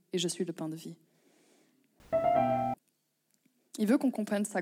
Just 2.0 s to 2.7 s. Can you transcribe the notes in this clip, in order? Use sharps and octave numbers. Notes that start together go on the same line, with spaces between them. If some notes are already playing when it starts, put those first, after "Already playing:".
E5
F5
B2 E5 G5